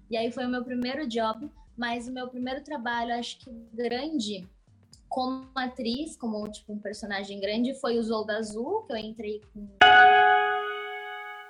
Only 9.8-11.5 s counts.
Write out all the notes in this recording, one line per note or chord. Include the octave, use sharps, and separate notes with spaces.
G#4 F#5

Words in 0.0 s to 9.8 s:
E aí foi o meu primeiro job, mas o meu primeiro trabalho, acho que grande, como atriz, como tipo um personagem grande, foi o Zolda Azul, que eu entrei com